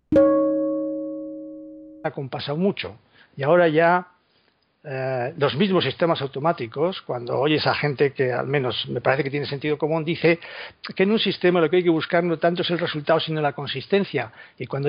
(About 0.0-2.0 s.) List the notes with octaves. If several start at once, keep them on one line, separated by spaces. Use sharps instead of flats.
D#4 C#5